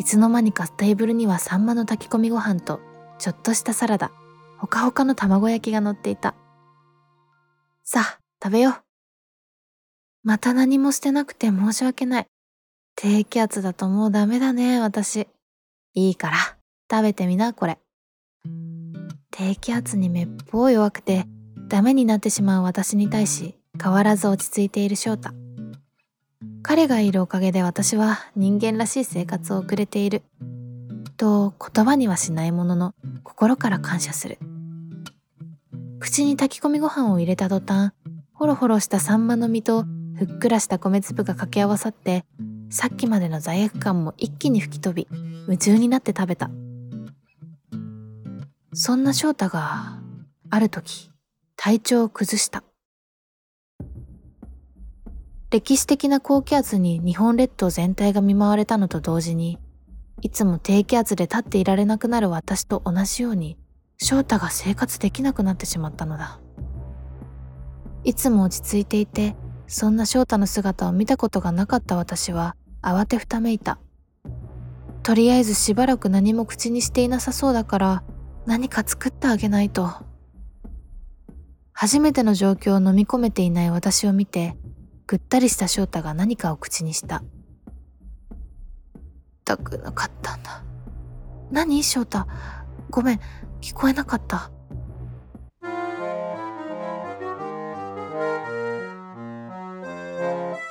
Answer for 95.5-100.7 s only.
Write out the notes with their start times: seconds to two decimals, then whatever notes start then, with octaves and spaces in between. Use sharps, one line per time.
95.63 A2 F4
95.98 F3 G#3
96.33 A2 E4
96.56 D#4
96.68 F3 G#3
96.80 E4
97.03 G2 F4
97.20 F#4
97.37 D#3 G#3 G4
97.72 G2 G4
97.96 G#4
98.08 D#3
98.13 G#3
98.19 A#4
98.42 A#2 A#4
98.78 F#3
99.13 A#2
99.48 F#3
99.82 F2 C5
100.17 C#3 F3 G#3
100.52 E5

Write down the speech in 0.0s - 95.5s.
いつの間にかテーブルにはサンマの炊き込みご飯とちょっとしたサラダほかほかの卵焼きが乗っていたさあ食べようまた何もしてなくて申し訳ない。低気圧だともうダメだね、私。いいから、食べてみな、これ。低気圧にめっぽう弱くて、ダメになってしまう私に対し、変わらず落ち着いている翔太。彼がいるおかげで私は人間らしい生活を送れている。と言葉にはしないものの、心から感謝する。口に炊き込みご飯を入れた途端、ホロホロしたサンマの実とふっくらした米粒が掛け合わさってさっきまでの罪悪感も一気に吹き飛び夢中になって食べたそんな翔太がある時体調を崩した歴史的な高気圧に日本列島全体が見舞われたのと同時にいつも低気圧で立っていられなくなる私と同じように翔太が生活できなくなってしまったのだいつも落ち着いていてそんな翔太の姿を見たことがなかった私は慌てふためいた。とりあえずしばらく何も口にしていなさそうだから何か作ってあげないと。初めての状況を飲み込めていない私を見てぐったりした翔太が何かを口にした。たくなかったんだ。何？翔太。ごめん、聞こえなかった。